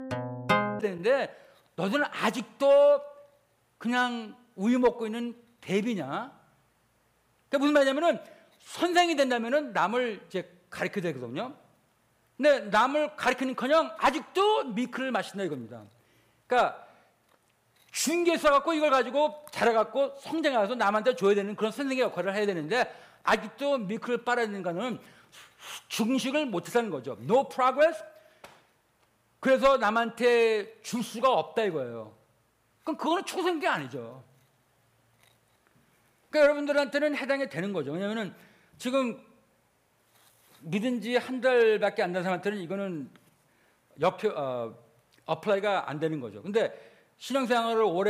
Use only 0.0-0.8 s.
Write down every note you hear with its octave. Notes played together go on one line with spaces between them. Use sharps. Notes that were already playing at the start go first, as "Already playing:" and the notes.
Already playing: C4
B2
G#3 C5